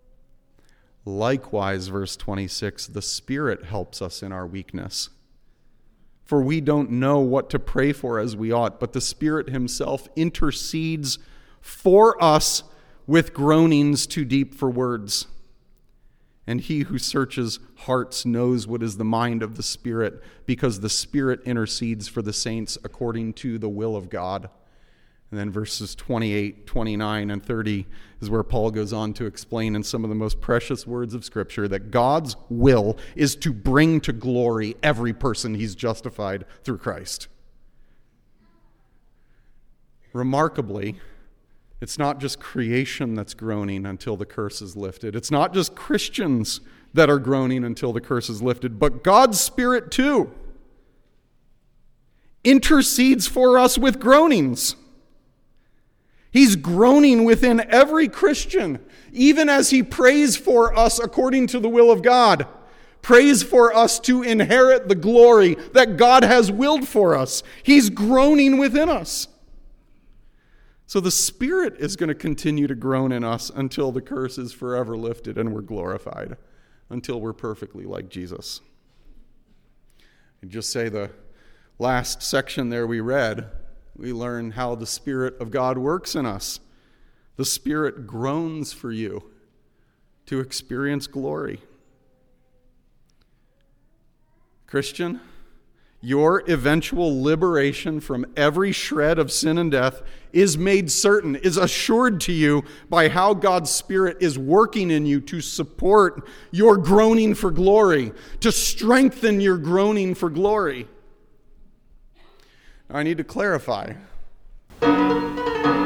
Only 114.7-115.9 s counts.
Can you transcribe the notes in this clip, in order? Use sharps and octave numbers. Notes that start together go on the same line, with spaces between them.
C#3 F#3 B3 D4 A#4
B4
A#4
B4
A#4
A4
C#3 F#3 B3 D4 A#4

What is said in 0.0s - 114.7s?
Likewise, verse 26, the Spirit helps us in our weakness. For we don't know what to pray for as we ought, but the Spirit Himself intercedes for us with groanings too deep for words. And he who searches hearts knows what is the mind of the Spirit, because the Spirit intercedes for the saints according to the will of God. And then verses 28, 29, and 30 is where Paul goes on to explain in some of the most precious words of Scripture that God's will is to bring to glory every person he's justified through Christ. Remarkably, it's not just creation that's groaning until the curse is lifted. It's not just Christians that are groaning until the curse is lifted, but God's Spirit too intercedes for us with groanings. He's groaning within every Christian, even as he prays for us according to the will of God, prays for us to inherit the glory that God has willed for us. He's groaning within us. So the Spirit is going to continue to groan in us until the curse is forever lifted and we're glorified, until we're perfectly like Jesus. And just say the last section there we read, we learn how the Spirit of God works in us. The Spirit groans for you to experience glory. Christian, your eventual liberation from every shred of sin and death is made certain, is assured to you by how God's Spirit is working in you to support your groaning for glory, to strengthen your groaning for glory. Now, I need to clarify